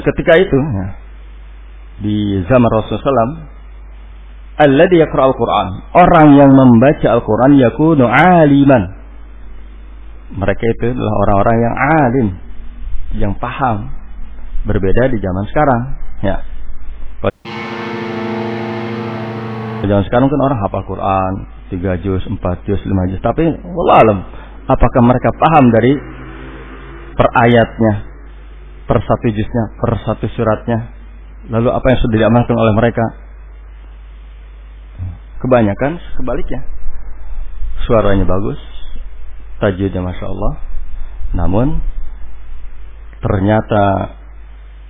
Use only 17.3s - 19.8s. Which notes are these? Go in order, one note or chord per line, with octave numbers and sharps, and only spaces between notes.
A#2 A3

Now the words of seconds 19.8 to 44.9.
zaman sekarang kan orang hafal Quran, 3 juz, 4 juz, 5 juz. Tapi Allah alam, apakah mereka paham dari per ayatnya, per satu juznya, per satu suratnya? Lalu apa yang sudah diamalkan oleh mereka? Kebanyakan sebaliknya. Suaranya bagus, tajwidnya masya Allah, namun ternyata